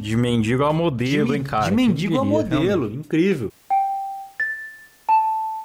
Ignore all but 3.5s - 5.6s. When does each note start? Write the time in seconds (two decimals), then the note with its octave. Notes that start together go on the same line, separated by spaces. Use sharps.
3.70 G5
4.40 A6
5.09 A5